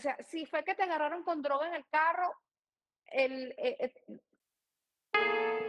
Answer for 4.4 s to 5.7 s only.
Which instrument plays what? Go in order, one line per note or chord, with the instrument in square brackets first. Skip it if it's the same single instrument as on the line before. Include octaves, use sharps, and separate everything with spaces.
[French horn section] E2 A#3 A4 [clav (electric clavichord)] G#4